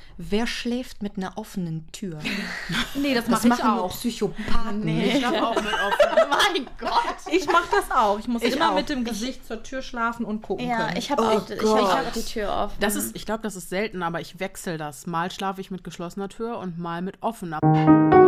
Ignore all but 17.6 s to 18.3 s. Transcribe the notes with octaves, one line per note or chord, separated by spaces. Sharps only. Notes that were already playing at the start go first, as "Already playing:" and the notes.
D#3
D#4
F#4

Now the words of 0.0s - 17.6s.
Wer schläft mit einer offenen Tür? Nee, das, Das mache ich machen nur auch. Psychopathen. Ich schlafe auch mit offen. mein Gott. Ich mache das auch. Ich muss Ich immer auch. mit dem Gesicht zur Tür schlafen und gucken Ja, können. ich habe Oh auch, ich, ich hab auch die Tür offen. Das ist, ich glaube, das ist selten, aber ich wechsle das. Mal schlafe ich mit geschlossener Tür und mal mit offener.